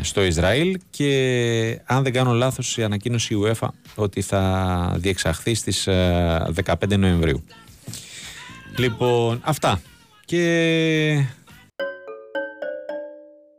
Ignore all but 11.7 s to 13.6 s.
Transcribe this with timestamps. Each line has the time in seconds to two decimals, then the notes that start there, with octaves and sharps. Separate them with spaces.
11.80 F#4 C#5
12.08 A4
12.35 D#4 C#5
12.62 C5 D5
12.89 D#4 D5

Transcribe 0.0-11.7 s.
στο Ισραήλ και αν δεν κάνω λάθος η ανακοίνωση η UEFA ότι θα διεξαχθεί στις ε, 15 Νοεμβρίου. Λοιπόν, αυτά. Και